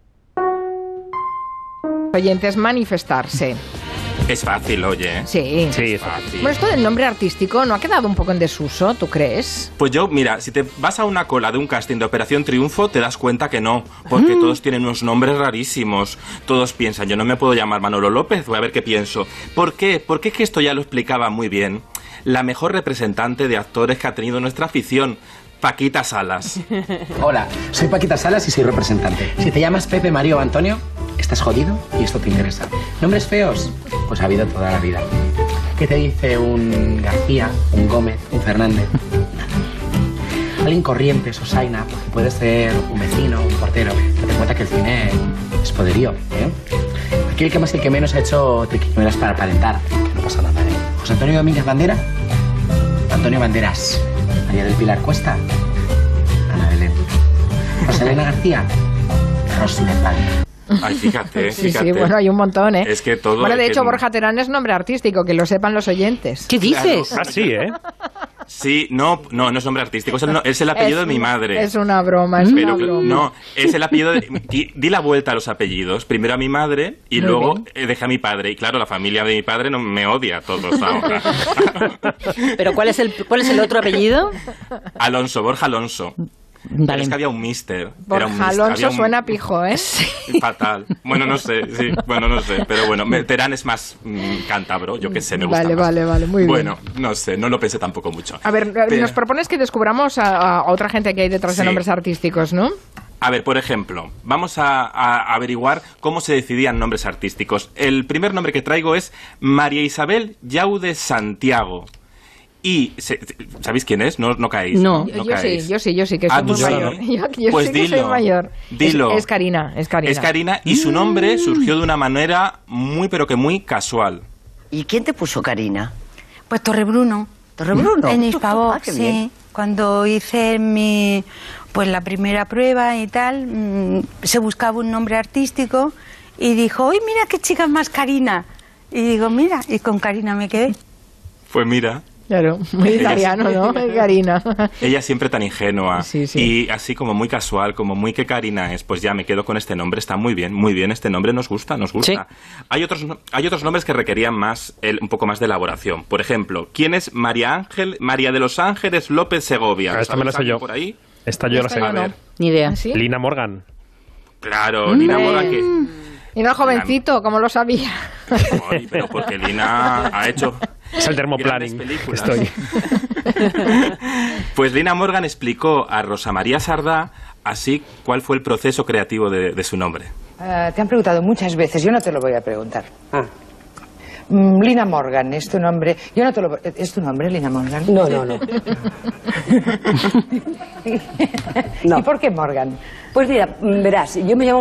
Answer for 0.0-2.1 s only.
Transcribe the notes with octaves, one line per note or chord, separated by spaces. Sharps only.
F#4
C6
D#4